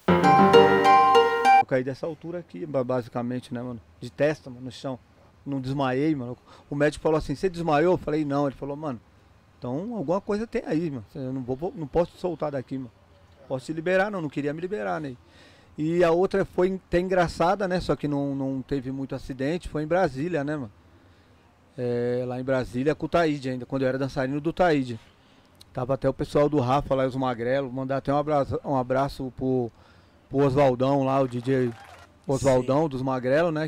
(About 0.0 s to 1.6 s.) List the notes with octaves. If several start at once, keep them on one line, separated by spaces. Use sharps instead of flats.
F2 F3
D3 G5 C6
G2 G3
G2 G3 A#4
G5 C6
A#4
G5